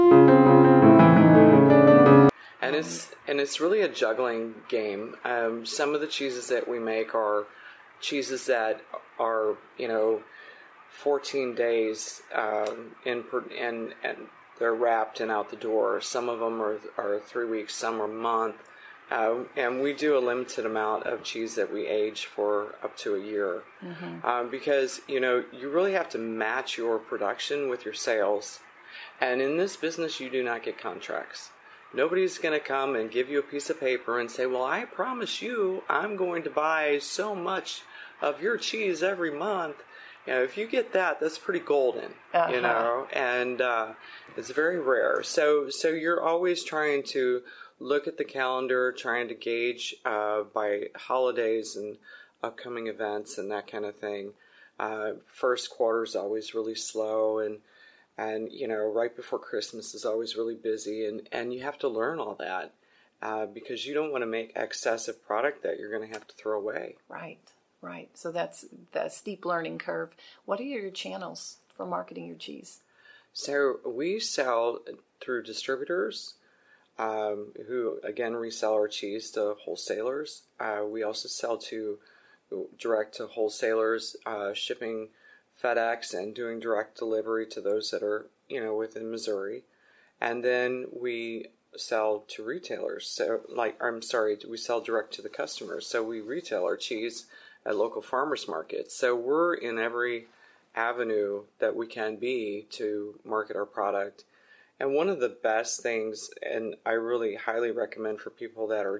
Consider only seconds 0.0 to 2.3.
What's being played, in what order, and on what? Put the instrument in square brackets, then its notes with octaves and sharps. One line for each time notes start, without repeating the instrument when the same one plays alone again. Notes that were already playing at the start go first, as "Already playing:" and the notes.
Already playing: [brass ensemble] F4
[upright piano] C#3
C4
[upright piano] C#3 [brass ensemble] F4
[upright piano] C4
[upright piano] A2 [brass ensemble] E4
[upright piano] E3
[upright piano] E3 [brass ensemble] D#4
[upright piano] A3
[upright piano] C#3 [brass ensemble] C#4
[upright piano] D4
[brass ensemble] B3 [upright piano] D4
[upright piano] C#3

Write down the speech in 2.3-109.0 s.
And it's and it's really a juggling game. Um, some of the cheeses that we make are cheeses that are you know 14 days um, in per- and and they're wrapped and out the door. Some of them are are three weeks, some are a month. Uh, and we do a limited amount of cheese that we age for up to a year um, because you know you really have to match your production with your sales and in this business you do not get contracts nobody's going to come and give you a piece of paper and say well i promise you i'm going to buy so much of your cheese every month. You know if you get that that's pretty golden Uh-huh. you know and uh, it's very rare. So so you're always trying to look at the calendar trying to gauge uh, by holidays and upcoming events and that kind of thing. Uh, first quarter is always really slow and and you know right before christmas is always really busy and and you have to learn all that uh, because you don't want to make excessive product that you're going to have to throw away Right, right. So that's the steep learning curve. What are your channels for marketing your cheese? so we sell through distributors um, who again resell our cheese to wholesalers uh, we also sell to direct to wholesalers uh, shipping fedex and doing direct delivery to those that are you know within missouri. And then we sell to retailers. So like i'm sorry we sell direct to the customers. So we retail our cheese at local farmers markets. So we're in every avenue that we can be to market our product. And one of the best things, and I really highly recommend for people that are